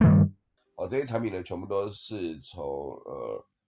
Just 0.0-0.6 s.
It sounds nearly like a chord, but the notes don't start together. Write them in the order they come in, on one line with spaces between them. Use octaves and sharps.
A3 D#3 G2 G3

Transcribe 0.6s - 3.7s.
哦，这些产品呢全部都是从呃